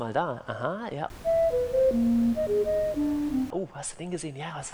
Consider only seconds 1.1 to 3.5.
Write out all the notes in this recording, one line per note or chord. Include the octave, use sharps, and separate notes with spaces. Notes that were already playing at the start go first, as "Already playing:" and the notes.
E5
B4
C5
A#3
D#5
G#4
D#5
D4
C4